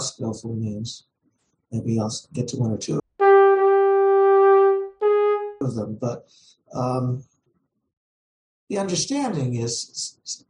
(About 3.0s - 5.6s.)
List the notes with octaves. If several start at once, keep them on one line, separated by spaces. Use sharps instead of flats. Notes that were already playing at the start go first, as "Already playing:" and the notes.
G4
G4
G#4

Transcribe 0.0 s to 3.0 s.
skillful means. Maybe I'll get to one or two